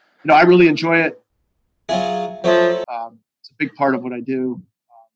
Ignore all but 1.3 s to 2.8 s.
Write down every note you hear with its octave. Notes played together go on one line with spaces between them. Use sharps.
F#3 F4 G#4 E5
F3 F#3 A3 C5 C#5